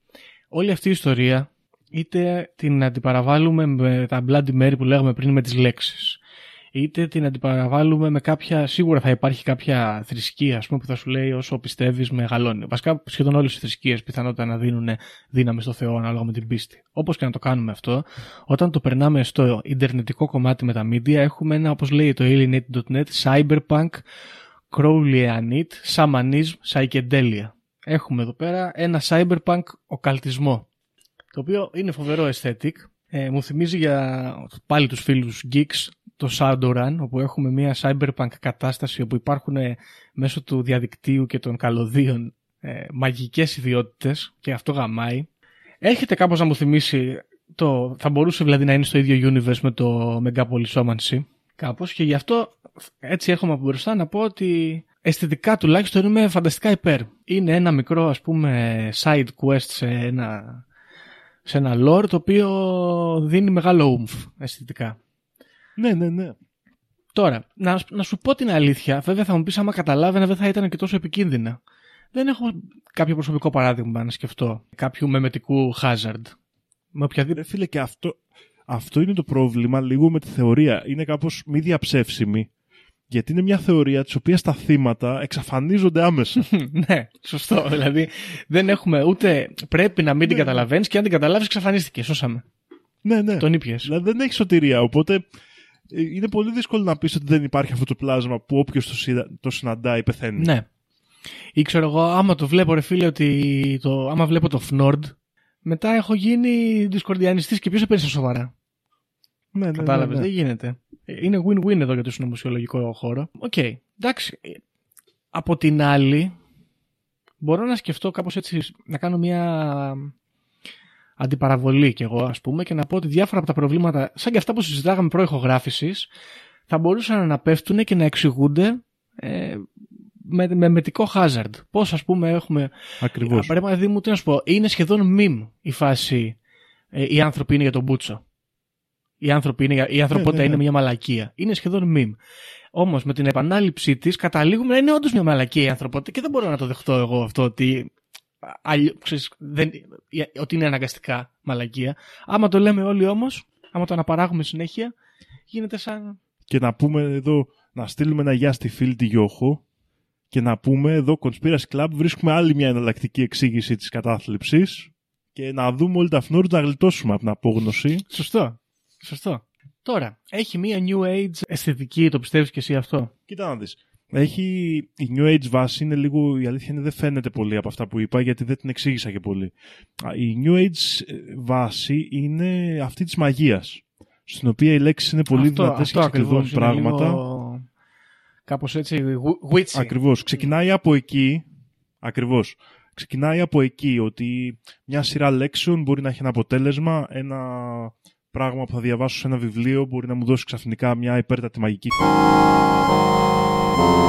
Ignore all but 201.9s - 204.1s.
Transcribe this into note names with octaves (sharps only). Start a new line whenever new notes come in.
C#6
G#2 D#3 F#3 C#4 C6
G#2 D#3 F#3
F2 C#3 F#3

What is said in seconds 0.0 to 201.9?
Όλη αυτή η ιστορία, είτε την αντιπαραβάλλουμε με τα Bloody Mary που λέγαμε πριν με τις λέξεις, είτε την αντιπαραβάλλουμε με κάποια, σίγουρα θα υπάρχει κάποια θρησκεία ας πούμε, που θα σου λέει όσο πιστεύεις μεγαλώνει. Βασικά σχεδόν όλες οι θρησκείες πιθανότητα να δίνουν δύναμη στο Θεό ανάλογα με την πίστη. Όπως και να το κάνουμε αυτό, όταν το περνάμε στο ιντερνετικό κομμάτι με τα media έχουμε ένα όπως λέει το alienated.net cyberpunk, crowleyanit, shamanism, psychedelia. Έχουμε εδώ πέρα ένα cyberpunk οκαλτισμό το οποίο είναι φοβερό aesthetic. Ε, μου θυμίζει για πάλι τους φίλους geeks το Shadowrun, όπου έχουμε μια cyberpunk κατάσταση όπου υπάρχουν ε, μέσω του διαδικτύου και των καλωδίων ε, μαγικές ιδιότητες και αυτό γαμάει. Έρχεται κάπως να μου θυμίσει το, θα μπορούσε δηλαδή να είναι στο ίδιο universe με το Megapolis Omancy κάπως και γι' αυτό έτσι έρχομαι από μπροστά να πω ότι αισθητικά τουλάχιστον είμαι φανταστικά υπέρ. Είναι ένα μικρό ας πούμε side quest σε ένα σε ένα lore το οποίο δίνει μεγάλο oomph αισθητικά. Ναι, ναι, ναι. Τώρα, να, να σου πω την αλήθεια, βέβαια θα μου πεις άμα καταλάβαινα δεν θα ήταν και τόσο επικίνδυνα. Δεν έχω κάποιο προσωπικό παράδειγμα να σκεφτώ κάποιου μεμετικού hazard. Με οποιαδήποτε... Ρε φίλε, και αυτό, αυτό είναι το πρόβλημα λίγο με τη θεωρία. Είναι κάπως μη διαψεύσιμη. Γιατί είναι μια θεωρία της οποίας τα θύματα εξαφανίζονται άμεσα. ναι, σωστό. δηλαδή δεν έχουμε ούτε πρέπει να μην την καταλαβαίνεις και αν την καταλάβεις, εξαφανίστηκες. Σώσαμε. ναι, ναι. Τον ήπιες. Δηλαδή δεν έχει σωτηρία. Οπότε ε, είναι πολύ δύσκολο να πεις ότι δεν υπάρχει αυτό το πλάσμα που όποιος το, συντα- το συναντάει πεθαίνει. Ναι. Ή ξέρω εγώ, άμα το βλέπω, ρε φίλε, ότι το, άμα βλέπω το Φνόρντ, μετά έχω γίνει δισκορδιανιστής και ποιος σε παίρνει στα σοβαρά. ναι, ναι, Κατάλαβες, ναι, ναι. δεν γίνεται. Ε, Είναι win-win εδώ για το συνωμοσιολογικό χώρο. Οκ, εντάξει. Ε, Από την άλλη, μπορώ να σκεφτώ κάπως έτσι, να κάνω μια αντιπαραβολή κι εγώ, ας πούμε, και να πω ότι διάφορα από τα προβλήματα, σαν και αυτά που συζητάγαμε προηχογράφησης, θα μπορούσαν να πέφτουν και να εξηγούνται ε, με, μεμετικό hazard. Πώς, ας πούμε, έχουμε Ακριβώς. Παραδείγμα μου, τι να σου πω, είναι σχεδόν meme η φάση ε, οι άνθρωποι είναι για τον Μπούτσο. Οι άνθρωποι είναι, για- η ανθρωπότητα ναι, ναι. είναι μια μαλακία. Είναι σχεδόν meme. Όμως με την επανάληψή της καταλήγουμε να είναι όντως μια μαλακία η ανθρωπότητα και δεν μπορώ να το δεχτώ εγώ αυτό ότι, αλλιώ- ξέρεις, δεν, ότι είναι αναγκαστικά μαλακία. Άμα το λέμε όλοι όμως, άμα το αναπαράγουμε συνέχεια, γίνεται σαν. Και να πούμε εδώ, να στείλουμε ένα γεια στη φίλη τη Γιώχο και να πούμε εδώ Conspiracy Club βρίσκουμε άλλη μια εναλλακτική εξήγηση της κατάθλιψης και να δούμε όλοι τα φνόρου να γλιτώσουμε από την απόγνωση. Σωστό. Σωστό. Τώρα, έχει μια new age αισθητική, το πιστεύεις και εσύ αυτό; Κοίτα να δεις. Έχει, η New Age βάση είναι λίγο, η αλήθεια είναι δεν φαίνεται πολύ από αυτά που είπα γιατί δεν την εξήγησα και πολύ. Α, Η New Age ε, βάση είναι αυτή της μαγείας. Στην οποία οι λέξεις είναι πολύ αυτό, δυνατές αυτό και ξεκλειδώνουν ακριβώς, είναι πράγματα. Λίγο... Κάπως έτσι, wh- witchy. Ακριβώς. Ξεκινάει από εκεί. Ακριβώς. Ξεκινάει από εκεί ότι μια σειρά λέξεων μπορεί να έχει ένα αποτέλεσμα, ένα πράγμα που θα διαβάσω σε ένα βιβλίο μπορεί να μου δώσει ξαφνικά μια υπέρτατη μαγική